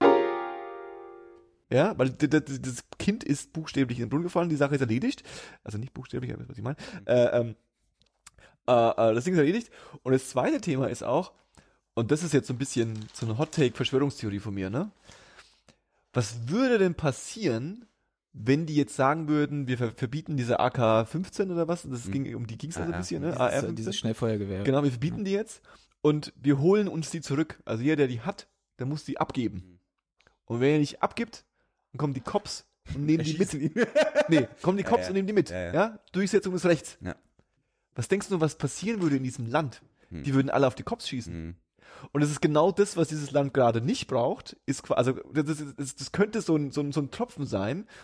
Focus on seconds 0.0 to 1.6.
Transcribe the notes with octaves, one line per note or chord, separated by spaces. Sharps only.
F4 G4 G#4 A#4 C#5 A#5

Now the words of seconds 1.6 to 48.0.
Ja, weil das Kind ist buchstäblich in den Brunnen gefallen, die Sache ist erledigt. Also nicht buchstäblich, aber was ich meine. Äh, ähm, äh, äh, das Ding ist erledigt. Und das zweite Thema ist auch, und das ist jetzt so ein bisschen so eine Hot-Take-Verschwörungstheorie von mir, ne? Was würde denn passieren, wenn die jetzt sagen würden, wir ver verbieten diese AK-15 oder was? Das ging, um die ging es also ein Ah, bisschen, ne? Dieses, AR-15. dieses Schnellfeuergewehr. Genau, wir verbieten die jetzt und wir holen uns die zurück. Also jeder, der die hat, der muss die abgeben. Und wenn er nicht abgibt, dann kommen die Cops und nehmen die mit. Nee, kommen die Cops ja. und nehmen die mit. Ja, Ja, ja. Durchsetzung des Rechts. Ja. Was denkst du, was passieren würde in diesem Land? Die würden alle auf die Cops schießen. Hm. Und es ist genau das, was dieses Land gerade nicht braucht, ist also das, ist, das, das könnte so ein, so, ein, so ein Tropfen sein,